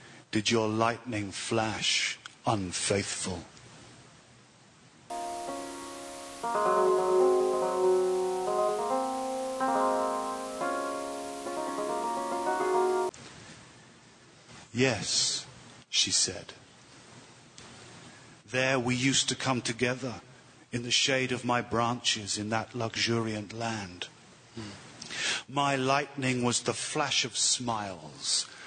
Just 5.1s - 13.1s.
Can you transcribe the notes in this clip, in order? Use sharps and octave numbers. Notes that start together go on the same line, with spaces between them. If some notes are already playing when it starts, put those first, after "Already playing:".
Already playing: A#3 C#4 D#4 F4
C#4
A#3
G#3
F#3
G#3
G#3
F#3
G#3
C4
G#3
G#3
F#3
F#3
G#3
G#3
G#3
A#3
C4
C4
A#3
G#3
C#4 F4
C#4 F4
D#4
C#4
G#3
A#3
A#3
C#4
C#4 F4
D#4 F#4
F4 G#4
A#3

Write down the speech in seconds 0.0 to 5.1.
did your lightning flash unfaithful.